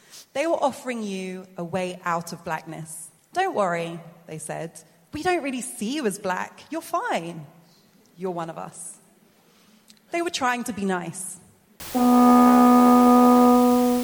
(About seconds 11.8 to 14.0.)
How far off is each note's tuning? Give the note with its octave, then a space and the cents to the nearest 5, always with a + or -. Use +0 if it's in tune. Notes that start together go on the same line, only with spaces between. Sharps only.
B3 -5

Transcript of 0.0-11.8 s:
They were offering you a way out of blackness. Don't worry, they said. We don't really see you as black. You're fine. You're one of us. They were trying to be nice,